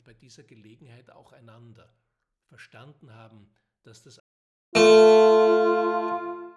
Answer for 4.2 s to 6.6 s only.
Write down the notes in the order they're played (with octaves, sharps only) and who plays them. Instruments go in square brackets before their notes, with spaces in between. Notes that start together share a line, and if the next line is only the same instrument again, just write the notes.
[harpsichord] A3 [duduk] F4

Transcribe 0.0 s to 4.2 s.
bei dieser Gelegenheit auch einander verstanden haben, dass das